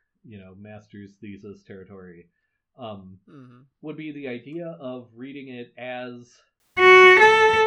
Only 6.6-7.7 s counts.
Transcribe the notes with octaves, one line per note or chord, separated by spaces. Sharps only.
F#4
A4